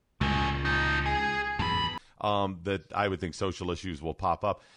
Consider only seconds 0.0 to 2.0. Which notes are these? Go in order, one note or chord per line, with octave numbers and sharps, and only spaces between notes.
C#2 A#2 G#3 A3
F3 D#4
G#4
E2 F3 B5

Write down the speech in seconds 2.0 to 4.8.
Um, that I would think social issues will pop up.